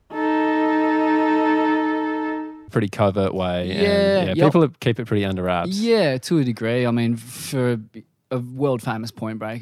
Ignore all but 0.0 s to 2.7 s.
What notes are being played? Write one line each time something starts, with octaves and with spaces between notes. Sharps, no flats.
D#4 A4